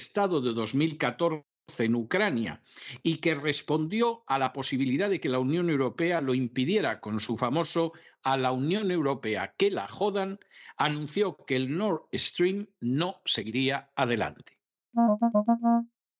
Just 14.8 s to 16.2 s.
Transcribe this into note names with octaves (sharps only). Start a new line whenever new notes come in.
A#3
G#3
A#3
G#3
A#3
A#3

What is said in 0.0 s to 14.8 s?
Estado de 2014 en Ucrania y que respondió a la posibilidad de que la Unión Europea lo impidiera con su famoso a la Unión Europea que la jodan, anunció que el Nord Stream no seguiría adelante.